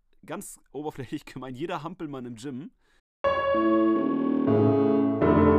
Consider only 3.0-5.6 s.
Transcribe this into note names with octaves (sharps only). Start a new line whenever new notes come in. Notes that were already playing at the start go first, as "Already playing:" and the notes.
C#5
A2
D#1
A2 C#3
F1 D3 A3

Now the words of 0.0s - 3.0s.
ganz oberflächlich gemeint, jeder Hampelmann im Gym